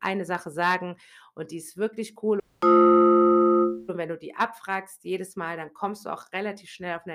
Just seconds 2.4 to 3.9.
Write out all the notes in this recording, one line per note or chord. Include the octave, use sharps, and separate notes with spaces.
A3 F4 C5 D#6 E6